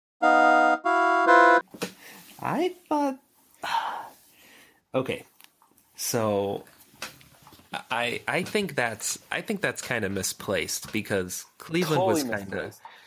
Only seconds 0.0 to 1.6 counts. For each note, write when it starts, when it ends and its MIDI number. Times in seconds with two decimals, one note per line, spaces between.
0.22 0.74 59
0.22 0.74 63
0.22 0.74 77
0.85 1.25 64
0.85 1.25 66
0.85 1.25 77
1.27 1.57 64
1.27 1.57 65
1.27 1.57 71
1.27 1.57 72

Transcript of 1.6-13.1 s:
I thought. Okay, so I I think that's I think that's kind of misplaced because Cleveland was kind of